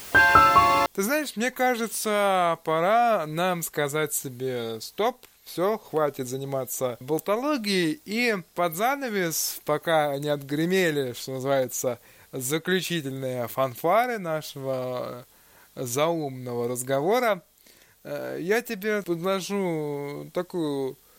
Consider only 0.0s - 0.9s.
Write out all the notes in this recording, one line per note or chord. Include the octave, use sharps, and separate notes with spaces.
F4 C#5 F5 A5 G6
E6
C#6